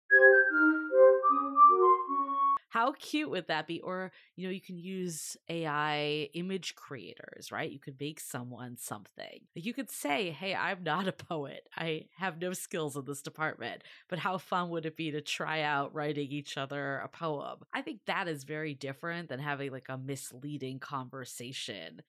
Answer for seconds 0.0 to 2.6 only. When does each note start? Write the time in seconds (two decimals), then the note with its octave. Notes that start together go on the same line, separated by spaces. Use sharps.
0.11 G4 C5 G#6
0.31 G6
0.50 D#4 F6
0.90 G4 C5
1.22 D6
1.29 C#4 D#6
1.55 D6
1.68 F#4 A#4
1.81 C6
2.07 C#4 C#6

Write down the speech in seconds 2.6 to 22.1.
How cute would that be? Or, you know, you can use AI image creators, right? You could make someone something. Like you could say, hey, I'm not a poet. I have no skills in this department, but how fun would it be to try out writing each other a poem? I think that is very different than having like a misleading conversation.